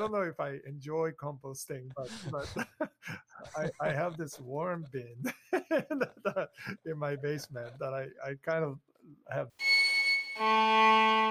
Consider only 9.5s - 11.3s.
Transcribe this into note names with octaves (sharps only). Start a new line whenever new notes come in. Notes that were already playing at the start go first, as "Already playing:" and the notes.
C#7
A3